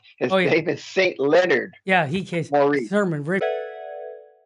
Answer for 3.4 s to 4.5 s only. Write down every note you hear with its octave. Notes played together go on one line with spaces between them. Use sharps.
A4 B4 D5 E5 F#5 G#6